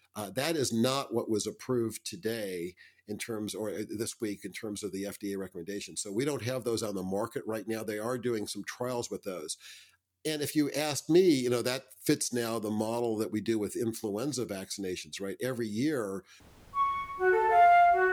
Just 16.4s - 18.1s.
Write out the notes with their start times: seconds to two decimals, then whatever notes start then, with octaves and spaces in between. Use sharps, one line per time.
16.73 C#6
17.18 F#4
17.31 A4
17.50 F5
17.92 F#4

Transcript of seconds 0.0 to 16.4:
Uh, that is not what was approved today in terms, or uh, this week in terms of the FDA recommendation. So we don't have those on the market right now. They are doing some trials with those. And if you ask me, you know, that fits now the model that we do with influenza vaccinations, right? Every year,